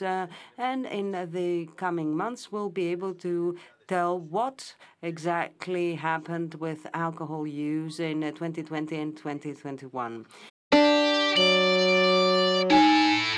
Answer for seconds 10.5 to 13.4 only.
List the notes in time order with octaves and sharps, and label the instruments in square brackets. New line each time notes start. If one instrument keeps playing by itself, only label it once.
[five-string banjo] D4 [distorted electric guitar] G4
[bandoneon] F#3 [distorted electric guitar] D5 [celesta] F#7
[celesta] D#4 G#5 [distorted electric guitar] E4 A4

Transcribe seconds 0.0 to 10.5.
Uh, and in the coming months, we'll be able to tell what exactly happened with alcohol use in 2020 uh, and 2021.